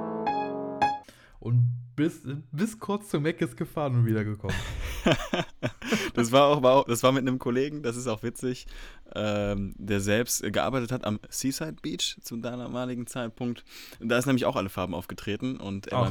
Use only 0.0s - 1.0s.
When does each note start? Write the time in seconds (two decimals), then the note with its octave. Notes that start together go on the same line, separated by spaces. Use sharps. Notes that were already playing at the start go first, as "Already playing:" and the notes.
Already playing: G#2 E3 A3
0.26 F#2 C#3 G#3 G#5
0.82 G#5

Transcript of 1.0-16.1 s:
Und bis, bis kurz zu Meckes gefahren und wiedergekommen. Das war auch, war auch, das war mit einem Kollegen, das ist auch witzig, ähm, der selbst gearbeitet hat am Seaside Beach zu damaligen Zeitpunkt. Da ist nämlich auch alle Farben aufgetreten und er war Ach.